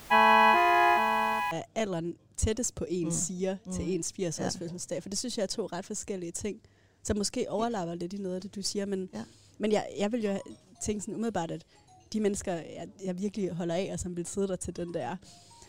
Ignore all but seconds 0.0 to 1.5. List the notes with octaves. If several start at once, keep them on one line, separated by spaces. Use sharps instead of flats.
A3 G#5 B5
F4 G#4
A3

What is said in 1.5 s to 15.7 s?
er alderen tættest på ens, mm. siger mm. til ens 80-års Ja. fødselsdag? For det synes jeg er to ret forskellige ting. Så måske overlapper lidt i noget af det, du siger, men, Ja. men jeg, jeg vil jo tænke sådan umiddelbart, at de mennesker, jeg, jeg virkelig holder af, og som vil sidde der til den der